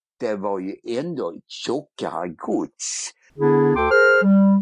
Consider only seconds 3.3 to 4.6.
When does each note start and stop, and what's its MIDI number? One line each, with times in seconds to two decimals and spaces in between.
3.39 3.72 50
3.39 3.72 59
3.39 3.72 62
3.39 3.72 64
3.39 3.72 68
3.76 3.89 38
3.76 3.89 69
3.76 3.89 79
3.76 3.89 84
3.76 3.89 86
3.91 4.22 68
3.91 4.22 70
3.91 4.22 72
3.91 4.22 89
4.23 4.57 55